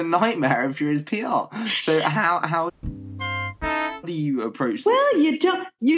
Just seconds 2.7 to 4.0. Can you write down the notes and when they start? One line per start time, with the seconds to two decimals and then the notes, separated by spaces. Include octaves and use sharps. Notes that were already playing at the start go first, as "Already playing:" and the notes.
2.83 G2 C4
3.20 C5 F5 C6
3.62 C#4 D#4 E4 A4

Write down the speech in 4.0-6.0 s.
do you approach? Well, this? you don't you